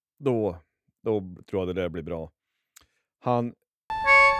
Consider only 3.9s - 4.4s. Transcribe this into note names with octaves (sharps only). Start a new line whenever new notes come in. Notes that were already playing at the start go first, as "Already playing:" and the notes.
Already playing: A5
C#5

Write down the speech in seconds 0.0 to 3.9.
då, då tror jag det där blir bra. Han